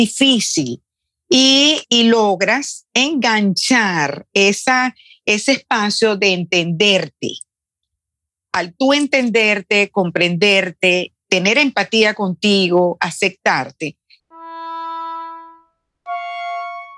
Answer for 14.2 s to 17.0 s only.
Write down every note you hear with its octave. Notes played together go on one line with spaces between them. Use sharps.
E4
F5 C#6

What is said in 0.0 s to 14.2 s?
difícil y, logras enganchar esa, ese espacio de entenderte. Al tú entenderte, comprenderte, tener empatía contigo, aceptarte,